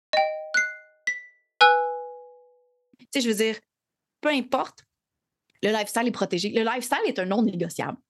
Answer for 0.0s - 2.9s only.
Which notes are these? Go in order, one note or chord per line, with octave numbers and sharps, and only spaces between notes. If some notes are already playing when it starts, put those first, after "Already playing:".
D#5 G5
F#6 C7
B6
B4 G#5 E6 F#6